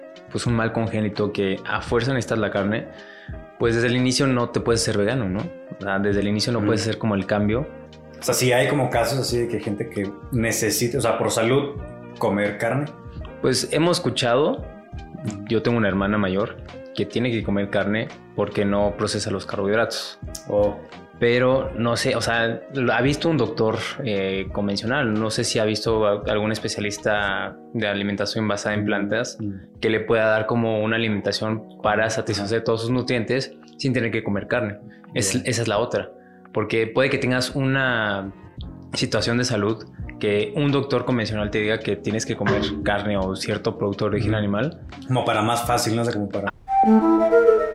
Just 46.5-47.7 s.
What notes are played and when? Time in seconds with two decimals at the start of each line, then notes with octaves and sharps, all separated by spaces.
46.69 G5
46.85 A3
47.01 E4
47.19 E5
47.31 A#4
47.46 A4
47.59 D#5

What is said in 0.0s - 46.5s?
pues un mal congénito que a fuerza necesitas la carne, pues desde el inicio no te puedes ser vegano, ¿no? O sea, desde el inicio no Ujú. puedes hacer como el cambio. O sea, sí hay como casos así de que hay gente que necesita, o sea, por salud, comer carne. Pues hemos escuchado, yo tengo una hermana mayor que tiene que comer carne porque no procesa los carbohidratos. O Pero no sé, o sea, ha visto un doctor eh, convencional, no sé si ha visto algún especialista de alimentación basada en plantas que le pueda dar como una alimentación para satisfacer todos sus nutrientes sin tener que comer carne. Es- esa es la otra, porque puede que tengas una situación de salud que un doctor convencional te diga que tienes que comer carne o cierto producto de origen animal, como para más fácil, no sé, como para...